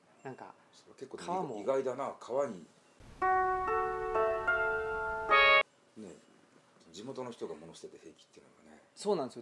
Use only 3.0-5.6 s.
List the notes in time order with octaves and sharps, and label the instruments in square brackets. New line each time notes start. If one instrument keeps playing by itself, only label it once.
[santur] F#4
A4
A3 E5
F5
[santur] G#4 D#6 [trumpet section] C#5 D#5